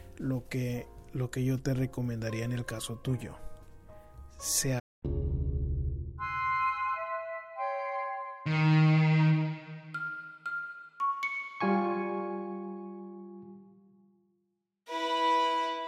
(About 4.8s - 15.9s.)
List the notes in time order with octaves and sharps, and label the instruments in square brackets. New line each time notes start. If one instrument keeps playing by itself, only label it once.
[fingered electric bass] E1 C#2
[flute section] G#5 C6 E6 F#6
E5
C#5 G5 C6
[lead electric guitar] D#3
[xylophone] F6
F6
C#6
C#7
[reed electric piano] G3 F4 G#5 C#6
[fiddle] E4 B4